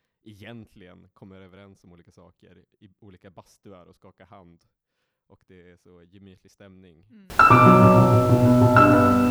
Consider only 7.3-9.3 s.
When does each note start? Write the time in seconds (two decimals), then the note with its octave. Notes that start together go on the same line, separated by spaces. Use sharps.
7.39 E6
7.50 B2 D6
7.66 F#3
7.82 B2
7.98 B2
8.14 B2
8.29 B2
8.45 B3
8.61 B2
8.76 G2 E6
8.92 B3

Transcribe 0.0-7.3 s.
egentligen kommer överens om olika saker i olika bastuar och skakar hand. Och det är så gemytlig stämning, Mm.